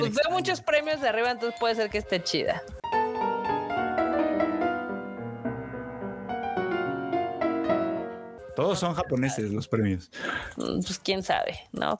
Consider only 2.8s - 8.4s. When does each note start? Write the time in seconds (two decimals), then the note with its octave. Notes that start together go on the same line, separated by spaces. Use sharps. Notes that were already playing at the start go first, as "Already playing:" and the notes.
2.84 A#5
2.92 B3 A4 A5
3.15 A5
3.21 G3 A#4 A#5
3.45 A5
3.49 D3 G#4 G#5
3.70 F5
3.76 D#2 F#4 F#5
3.98 E4 E5
4.05 B3
4.13 D5
4.19 D#4 D#5
4.33 G3
4.40 E4 E5
4.61 B3 F4 F5
4.89 G3
5.17 A#2
5.45 C2
5.73 B3
6.01 G3
6.29 A#3 F#5
6.43 G5
6.56 F#3 F#4 F#5
6.71 F4 F5
6.86 C#3
7.13 F#2 F4 F5
7.41 A#3 E4 E5
7.64 D#5
7.69 F#3 E4 E5
7.97 A#3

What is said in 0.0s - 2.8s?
pues veo extraño. muchos premios de arriba, entonces puede ser que esté chida.